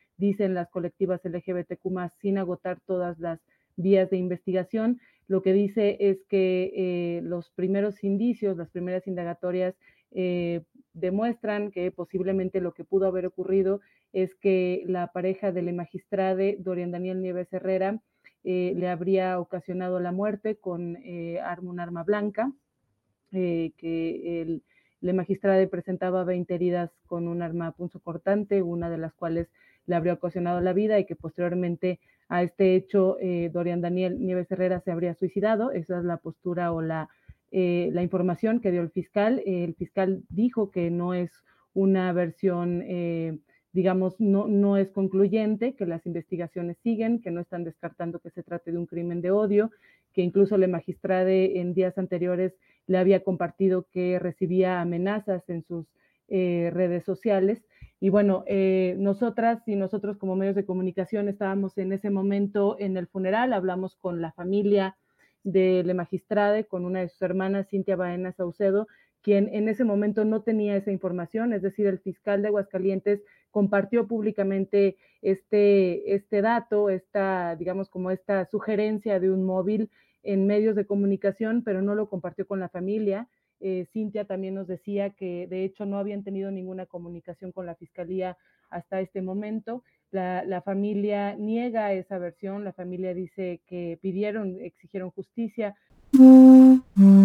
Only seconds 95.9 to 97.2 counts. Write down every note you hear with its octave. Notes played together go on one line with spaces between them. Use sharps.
C#4
C4
G3